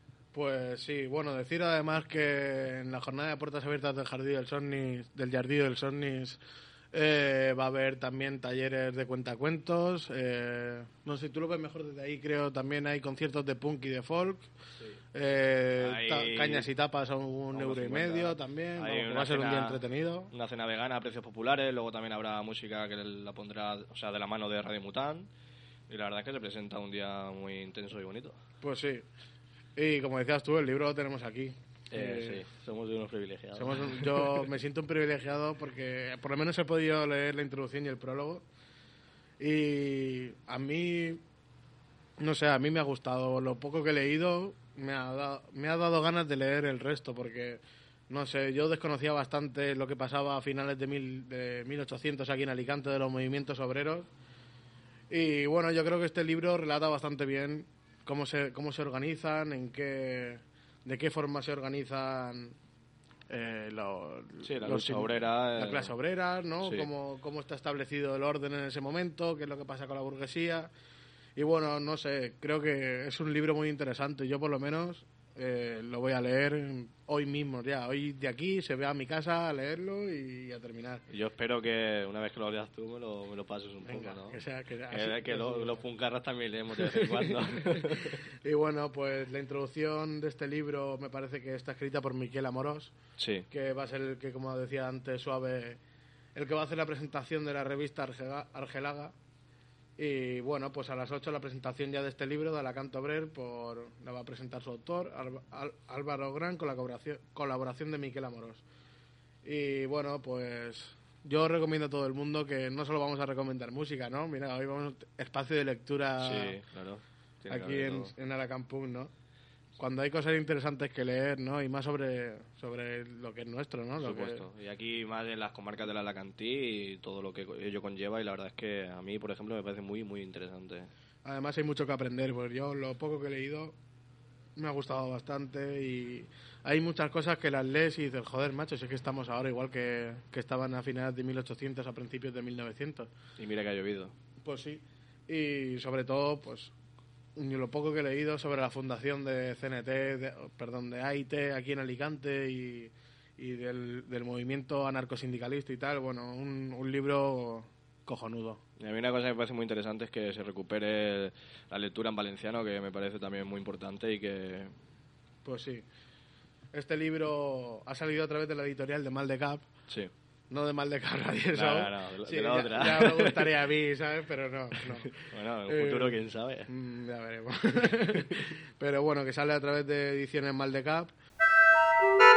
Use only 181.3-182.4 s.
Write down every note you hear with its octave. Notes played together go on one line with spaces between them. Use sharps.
E5 G6
A#5
G4
A4 B4 F6